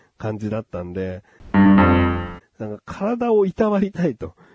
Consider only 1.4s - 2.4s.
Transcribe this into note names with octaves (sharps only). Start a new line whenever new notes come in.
G2
G2
F2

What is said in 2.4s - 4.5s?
なんか体をいたわりたいと。